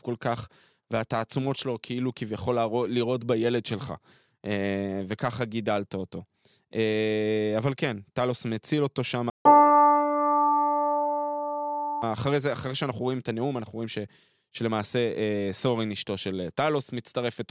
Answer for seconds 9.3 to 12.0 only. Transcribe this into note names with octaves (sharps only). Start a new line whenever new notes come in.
D4 A5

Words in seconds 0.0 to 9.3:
כל כך, והתעצומות שלו כאילו כביכול לראות בילד שלך, אה, וככה גידלת אותו. אה, אבל כן, טלוס מציל אותו שם,